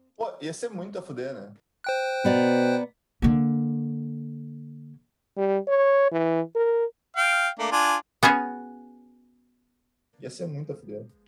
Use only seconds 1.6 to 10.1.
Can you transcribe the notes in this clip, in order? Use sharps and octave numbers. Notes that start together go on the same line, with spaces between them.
C5 G5 F#6
B2 B3 D5 A#5
D3 A#3
G3
C#5
E3
A#4
F5 G5
A3 A#3 D4
D4 F4 G#5
B3 C#4 F#4 G#4